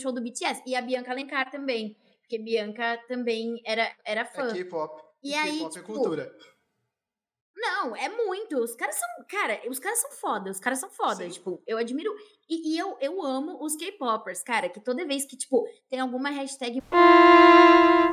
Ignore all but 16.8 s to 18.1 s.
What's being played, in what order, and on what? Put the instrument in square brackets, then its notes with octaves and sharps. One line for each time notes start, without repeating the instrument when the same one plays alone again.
[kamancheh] E4 F4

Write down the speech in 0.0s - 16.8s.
show do BTS. E a Bianca Alencar também. Porque Bianca também era, era fã. É K-pop. E aí, K-pop é tipo, cultura. Não, é muito. Os caras são. Cara, os caras são foda. Os caras são foda. Sim. Tipo, eu admiro. E, e eu, eu amo os K-Poppers, cara. Que toda vez que, tipo, tem alguma hashtag